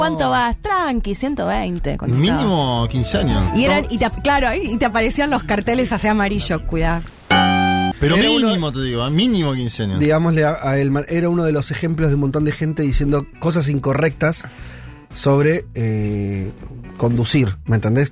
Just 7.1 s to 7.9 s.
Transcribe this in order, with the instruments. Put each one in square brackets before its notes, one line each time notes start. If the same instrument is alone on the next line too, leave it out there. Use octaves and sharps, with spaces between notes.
[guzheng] F#2 F#5 [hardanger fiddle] G5